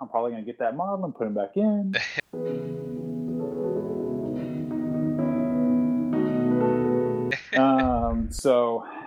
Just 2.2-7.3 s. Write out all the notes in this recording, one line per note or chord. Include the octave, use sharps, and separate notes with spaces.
E3 G#4 B4
C#3
E3
B3
E3
B3
E3 G#4 B4
E3 A4 C#5
G#4 B4
G#3 F#4 A4
G#3 E4 G#4
G#3
C#4 E4
C#3
B3 D#4
D#3
D#3
D#3 D#4
D#3
D#4
D#3
D#3 C#4 E4
D#3
B3
D#3
D#3
D#3
A3 D#4 F#4
B2
A3
B4
A3 F#4 A4
A3
G#4 B4
A3
B2